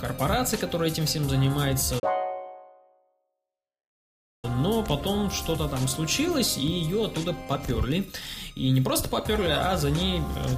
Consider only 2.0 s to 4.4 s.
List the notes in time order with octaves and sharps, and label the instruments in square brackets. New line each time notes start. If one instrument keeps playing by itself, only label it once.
[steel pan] C#5 D#5 F#5 A5 C6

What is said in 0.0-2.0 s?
корпорации, которая этим всем занимается,